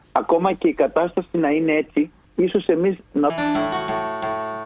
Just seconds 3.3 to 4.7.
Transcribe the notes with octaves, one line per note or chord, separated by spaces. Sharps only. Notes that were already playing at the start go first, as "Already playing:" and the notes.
Already playing: E3
D4
A2 E4
F#4
A2
A2